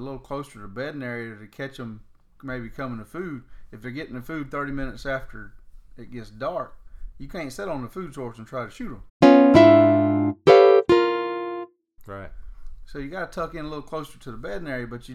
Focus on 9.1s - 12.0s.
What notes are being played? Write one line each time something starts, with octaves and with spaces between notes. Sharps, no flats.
B3 C#4 F4
G#2 D4 E4 F4 E5
G4 A4 B4 C#5 F5
F4 A#4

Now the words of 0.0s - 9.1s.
a little closer to the bedding area to catch them maybe coming to food. If they're getting the food 30 minutes after it gets dark, you can't sit on the food source and try to shoot them.